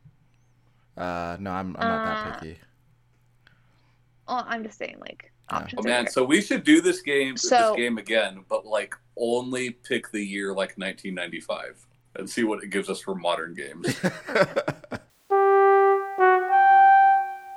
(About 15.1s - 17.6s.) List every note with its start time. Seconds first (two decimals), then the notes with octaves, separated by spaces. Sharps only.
15.31 G4
16.19 F#4
16.51 G5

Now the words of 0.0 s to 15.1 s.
Uh, no, I'm I'm not that Uh, picky. Well, I'm just saying like Yeah. options. Oh are man, so we should do this game So- this game again, but like only pick the year like 1995 and see what it gives us for modern games.